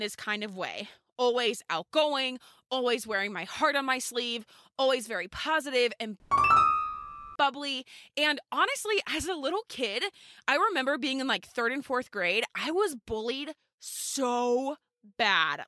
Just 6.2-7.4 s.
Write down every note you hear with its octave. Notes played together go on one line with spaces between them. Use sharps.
C#6
D6
E7
E6
D#6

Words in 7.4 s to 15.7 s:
bubbly. And honestly, as a little kid, I remember being in like third and fourth grade, I was bullied so bad.